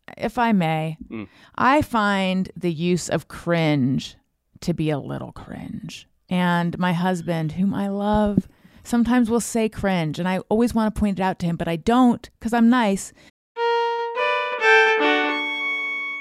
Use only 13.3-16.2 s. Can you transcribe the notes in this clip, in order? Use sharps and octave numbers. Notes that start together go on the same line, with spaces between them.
A#4
B4 D5
A4 G5
D4 F#4
C#6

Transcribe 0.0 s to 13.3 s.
if I may. Mm. I find the use of cringe to be a little cringe. And my husband, whom I love, sometimes will say cringe, and I always want to point it out to him, but I don't because I'm nice.